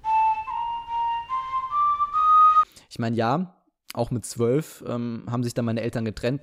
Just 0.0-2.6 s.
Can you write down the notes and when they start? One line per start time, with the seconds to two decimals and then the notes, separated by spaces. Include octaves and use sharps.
0.05 A5
0.47 C6
0.51 A#5
0.88 A#5
1.30 C6
1.71 D6
2.14 D#6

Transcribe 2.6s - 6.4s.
Ich meine, ja, auch mit zwölf ähm, haben sich dann meine Eltern getrennt.